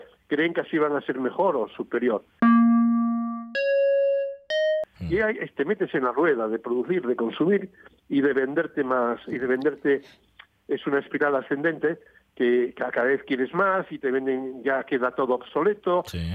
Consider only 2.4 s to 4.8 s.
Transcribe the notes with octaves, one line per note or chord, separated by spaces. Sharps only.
A#3
C#5
D#5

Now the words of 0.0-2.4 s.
Creen que así van a ser mejor o superior.